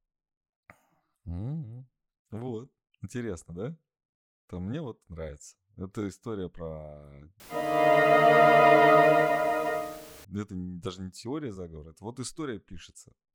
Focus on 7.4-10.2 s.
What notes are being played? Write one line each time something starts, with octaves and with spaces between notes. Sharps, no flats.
D3 D#3 A#3 D#5 F5 B5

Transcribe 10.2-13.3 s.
Это даже не теория заговора, это вот история пишется.